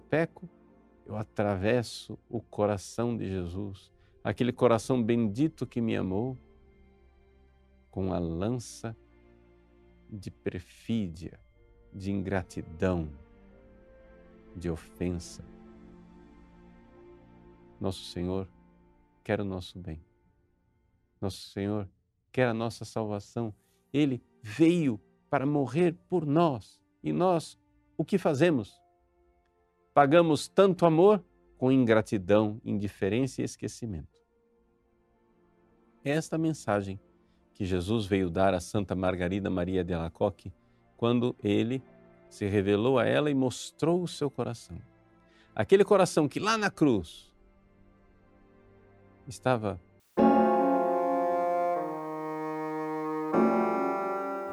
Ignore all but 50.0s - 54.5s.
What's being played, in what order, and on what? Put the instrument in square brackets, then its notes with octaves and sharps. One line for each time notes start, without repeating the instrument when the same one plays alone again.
[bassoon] F3 [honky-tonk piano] F#3 A3 C#4
[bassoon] D#3
[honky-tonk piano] F3 A3 C#4 F#4 A4 [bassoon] G3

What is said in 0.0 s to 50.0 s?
peco, eu atravesso o coração de Jesus, aquele coração bendito que me amou, com a lança de perfídia, de ingratidão, de ofensa Nosso Senhor quer o nosso bem. Nosso Senhor quer a nossa salvação. Ele veio para morrer por nós. E nós, o que fazemos? Pagamos tanto amor com ingratidão, indiferença e esquecimento. É esta mensagem que Jesus veio dar a Santa Margarida Maria de Alacoque quando ele se revelou a ela e mostrou o seu coração. Aquele coração que lá na cruz estava